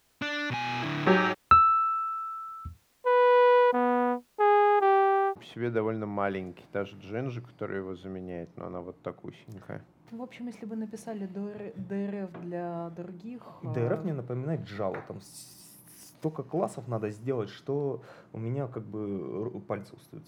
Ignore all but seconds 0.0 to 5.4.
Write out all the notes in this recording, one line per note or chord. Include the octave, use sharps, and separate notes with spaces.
D4
B2 G#5
D3 E4
F#3 D#4 G4 G#4
E6
B4
B3
G#4
G4